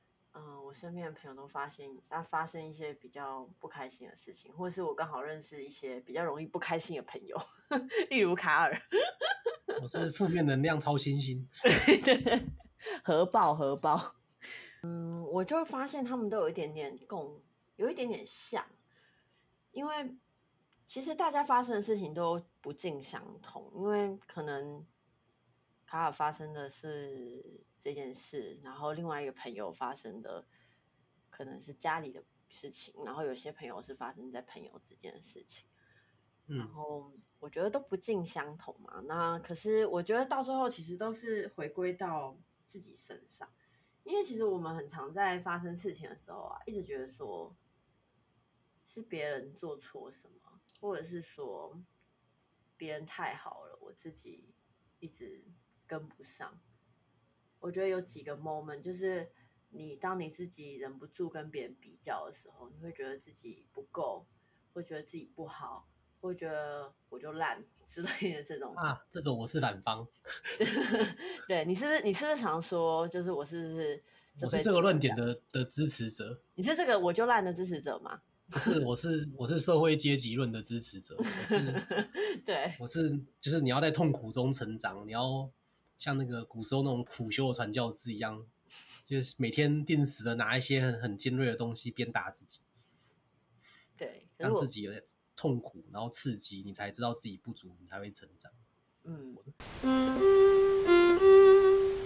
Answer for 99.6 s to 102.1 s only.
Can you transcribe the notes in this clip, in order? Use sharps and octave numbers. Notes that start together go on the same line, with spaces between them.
C4
G4
F4
G4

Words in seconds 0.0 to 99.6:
嗯、呃，我身边的朋友都发现他发生一些比较不开心的事情，或者是我刚好认识一些比较容易不开心的朋友，例如卡尔。我是负面能量超新星，核爆核爆。嗯，我就会发现他们都有一点点共，有一点点像，因为其实大家发生的事情都不尽相同，因为可能卡尔发生的是。这件事，然后另外一个朋友发生的可能是家里的事情，然后有些朋友是发生在朋友之间的事情，嗯，然后我觉得都不尽相同嘛。那可是我觉得到最后其实都是回归到自己身上，因为其实我们很常在发生事情的时候啊，一直觉得说是别人做错什么，或者是说别人太好了，我自己一直跟不上。我觉得有几个 moment，就是 你当你自己忍不住跟别人比较的时候，你会觉得自己不够，会觉得自己不好，会觉得我就烂 之类的这种啊。这个我是懒方，对，你是不是你是不是常说，就是我是不是我是这个论点的的支持者？你是这个我就烂的支持者吗？不是，我是我是社会阶级论的支持者。我是对，我是就是你要在痛苦中成长，你要。像那个古时候那种苦修的传教士一样，就是每天定时的拿一些很很尖锐的东西鞭打自己，对，让自己有点痛苦，然后刺激你才知道自己不足，你才会成长。嗯，